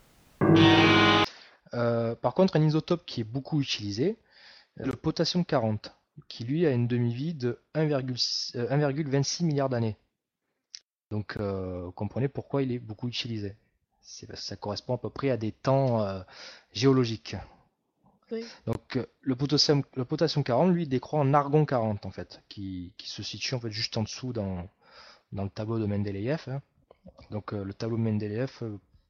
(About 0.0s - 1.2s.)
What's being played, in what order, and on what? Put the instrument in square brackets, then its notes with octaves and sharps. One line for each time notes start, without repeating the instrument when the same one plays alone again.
[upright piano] G#1 E3
[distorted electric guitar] D#3
G#3 B3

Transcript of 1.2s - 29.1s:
Euh, par contre, un isotope qui est beaucoup utilisé, le potassium 40, qui lui a une demi-vie de 1,6 euh, 1,26 milliards d'années. Donc, euh, comprenez pourquoi il est beaucoup utilisé. Ça correspond à peu près à des temps euh, géologiques. Oui. Donc, euh, le potassium, le potassium 40, lui, décroît en argon 40, en fait, qui, qui se situe en fait juste en dessous dans, dans le tableau de Mendeleïev. hein. Donc, euh, le tableau de Mendeleïev, euh,